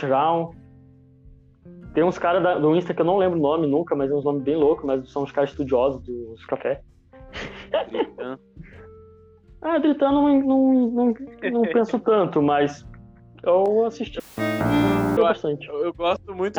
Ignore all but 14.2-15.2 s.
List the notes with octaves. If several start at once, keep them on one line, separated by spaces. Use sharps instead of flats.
A2 D#4
A#1
D4
G3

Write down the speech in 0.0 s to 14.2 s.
Brown. Tem uns caras do Insta que eu não lembro o nome nunca, mas é uns nomes bem loucos, mas são os caras estudiosos dos café. Ah, Britano não, não, não, não penso tanto, mas eu assistia